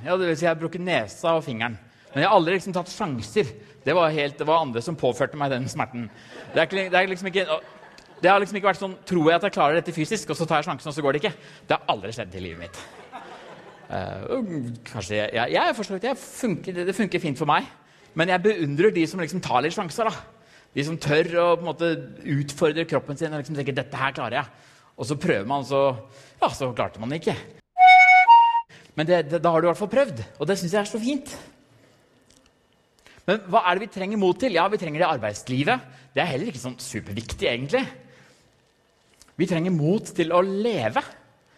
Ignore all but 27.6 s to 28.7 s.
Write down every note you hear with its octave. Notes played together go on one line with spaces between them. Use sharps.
F#5
A#5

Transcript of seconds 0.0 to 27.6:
Ja, det vil si jeg har brukket nesa og fingeren. Men jeg har aldri liksom tatt sjanser. Det var, helt, det var andre som påførte meg den smerten. Det, er, det, er liksom ikke, det har liksom ikke vært sånn Tror jeg at jeg klarer dette fysisk, og så tar jeg sjansen, og så går det ikke? Det har aldri skjedd i livet mitt. Uh, kanskje jeg, jeg, jeg forstår ikke, funker, Det funker fint for meg. Men jeg beundrer de som liksom tar litt sjanser. da. De som tør å på en måte utfordre kroppen sin og liksom tenker dette her klarer jeg. Og så prøver man, så ja, så klarte man det ikke.